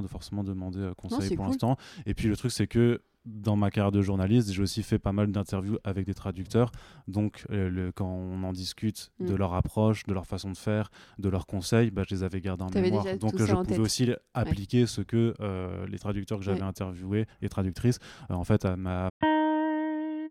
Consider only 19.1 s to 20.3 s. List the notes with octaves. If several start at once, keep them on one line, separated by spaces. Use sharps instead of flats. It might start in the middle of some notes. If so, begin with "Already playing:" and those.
D#4